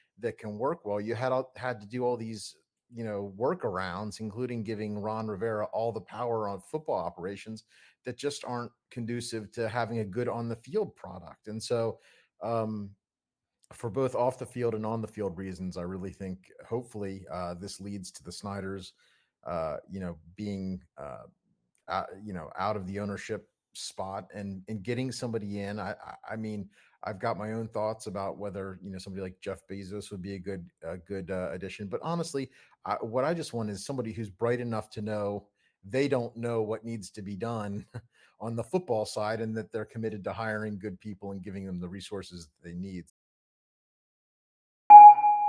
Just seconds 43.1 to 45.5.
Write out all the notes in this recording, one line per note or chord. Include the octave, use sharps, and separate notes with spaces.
G#5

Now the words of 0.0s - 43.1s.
that can work well. You had had to do all these you know workarounds, including giving Ron Rivera all the power on football operations that just aren't conducive to having a good on the field product. And so, um, for both off the field and on the field reasons, I really think hopefully uh, this leads to the Snyders, uh, you know, being uh, you know out of the ownership spot and and getting somebody in. I I mean, I've got my own thoughts about whether you know somebody like Jeff Bezos would be a good a good uh, addition. But honestly, I, what I just want is somebody who's bright enough to know they don't know what needs to be done on the football side, and that they're committed to hiring good people and giving them the resources they need.